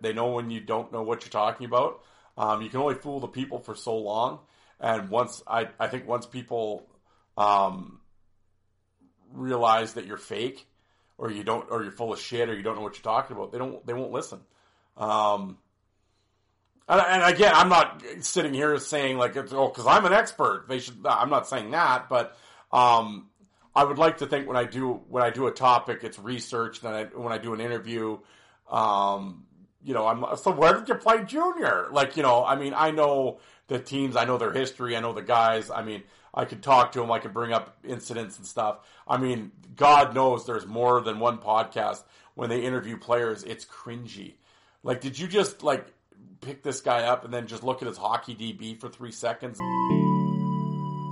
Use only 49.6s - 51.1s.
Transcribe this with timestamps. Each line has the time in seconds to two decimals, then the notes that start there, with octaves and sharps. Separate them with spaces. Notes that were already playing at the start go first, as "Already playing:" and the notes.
Already playing: B2 F#3 C4 E4 A5 B5 C6
49.90 D3 F#3 A3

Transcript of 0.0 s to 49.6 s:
They know when you don't know what you're talking about. Um, you can only fool the people for so long. And once I, I think once people um, realize that you're fake, or you don't, or you're full of shit, or you don't know what you're talking about, they don't, they won't listen. Um, and, and, again, I'm not sitting here saying like, oh, because I'm an expert. They should. I'm not saying that, but um, I would like to think when I do when I do a topic, it's researched. And I, when I do an interview, um, you know, I'm so where did you play junior? Like, you know, I mean, I know the teams, I know their history, I know the guys. I mean, I could talk to them, I could bring up incidents and stuff. I mean, God knows there's more than one podcast when they interview players. It's cringy. Like, did you just like pick this guy up and then just look at his hockey DB for three seconds